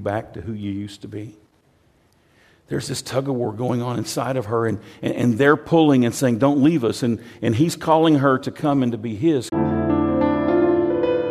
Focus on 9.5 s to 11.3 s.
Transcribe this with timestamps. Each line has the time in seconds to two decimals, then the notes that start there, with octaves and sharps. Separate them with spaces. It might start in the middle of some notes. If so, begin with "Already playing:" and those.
9.52 F2 D3 A3 E4
9.71 E4
9.89 D4
10.08 C4
10.21 D4
10.35 E4
10.48 F4
10.62 F4
10.90 B4
11.03 B4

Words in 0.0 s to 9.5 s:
back to who you used to be. There's this tug of war going on inside of her, and, and, and they're pulling and saying, Don't leave us. And, and he's calling her to come and to be his,